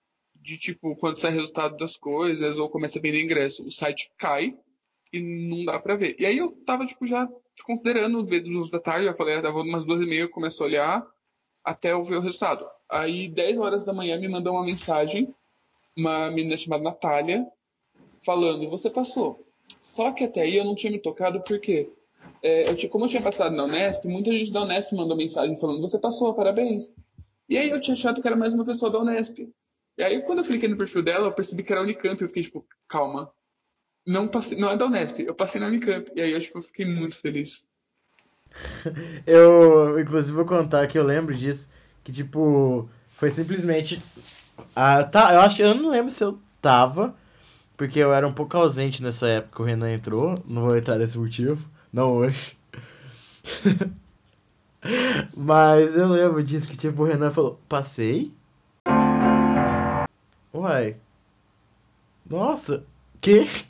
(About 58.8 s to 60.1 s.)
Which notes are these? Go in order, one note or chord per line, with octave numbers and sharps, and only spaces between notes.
D2 D3 A3 C4 F4
D2 D3 A3 C4 F4
F1 F2 D3
D3